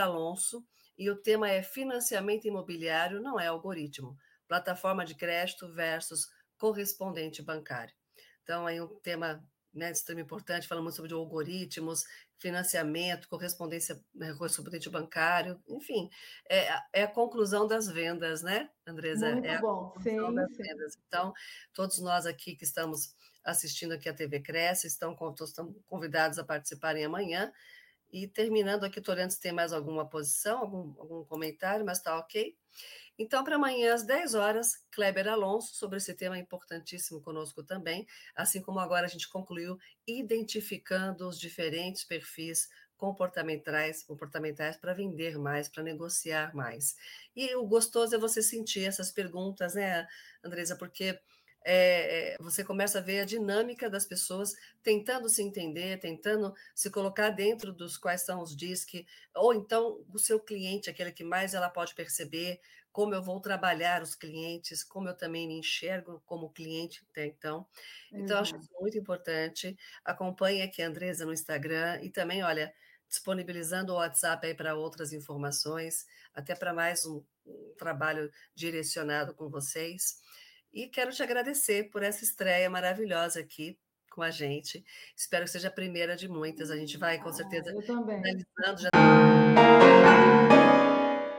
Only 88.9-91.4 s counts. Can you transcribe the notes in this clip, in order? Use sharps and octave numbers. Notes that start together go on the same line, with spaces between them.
D2 D#3
A#3 E4 G#4 A#4 F5 A#5
C#3 F#3 A#3 C5 C#5 A#5
D2 A#3 F#4 A5 B5 F#6
B3 C#4 D#4 G#4 D5 G#5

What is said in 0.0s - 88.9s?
Alonso, e o tema é financiamento imobiliário, não é algoritmo, plataforma de crédito versus correspondente bancário. Então, aí um tema né, importante, falamos sobre algoritmos, financiamento, correspondência, né, correspondente bancário, enfim, é, é, a conclusão das vendas, né, Andresa? Muito é bom, sim, sim. Vendas. Então, todos nós aqui que estamos assistindo aqui a TV Cresce, estão, estão convidados a participarem amanhã. E terminando aqui, estou olhando se tem mais alguma posição, algum, algum comentário, mas está ok. Então, para amanhã, às 10 horas, Kleber Alonso, sobre esse tema importantíssimo conosco também, assim como agora a gente concluiu identificando os diferentes perfis comportamentais, comportamentais para vender mais, para negociar mais. E o gostoso é você sentir essas perguntas, né, Andresa, porque é, é, você começa a ver a dinâmica das pessoas tentando se entender, tentando se colocar dentro dos quais são os DISC, ou então o seu cliente, aquele que mais ela pode perceber, como eu vou trabalhar os clientes, como eu também me enxergo como cliente até então. Então, uhum. acho isso muito importante. Acompanhe aqui a Andresa no Instagram e também, olha, disponibilizando o WhatsApp aí para outras informações, até para mais um, um trabalho direcionado com vocês. E quero te agradecer por essa estreia maravilhosa aqui, com a gente. Espero que seja a primeira de muitas. A gente vai, com certeza, ah, finalizando. Já